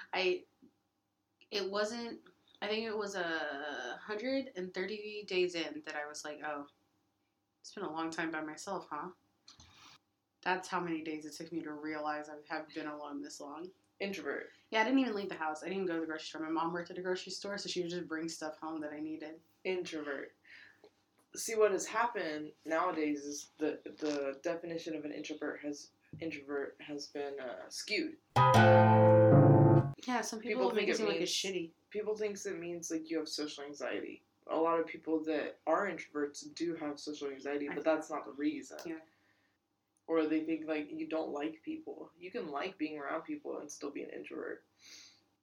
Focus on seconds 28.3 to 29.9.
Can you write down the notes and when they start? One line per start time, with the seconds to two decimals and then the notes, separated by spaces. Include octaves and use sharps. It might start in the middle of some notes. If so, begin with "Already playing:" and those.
28.36 C3 G#5 B5 D#6
28.54 A2 F3 F5 G#5 F#6
29.31 G1 C#3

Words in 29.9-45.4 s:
Yeah, some people, People think it it seem like means- it's shitty. People thinks it means like you have social anxiety. A lot of people that are introverts do have social anxiety, but that's not the reason. Yeah. Or they think like you don't like people. You can like being around people and still be an introvert.